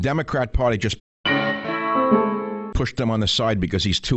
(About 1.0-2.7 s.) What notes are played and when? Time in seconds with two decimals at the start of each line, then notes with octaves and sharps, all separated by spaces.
1.25 G#2 C#3 A#6 D7 F#7
1.64 A3 E4
1.95 C4
2.11 G#3 A4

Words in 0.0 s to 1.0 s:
Democrat Party just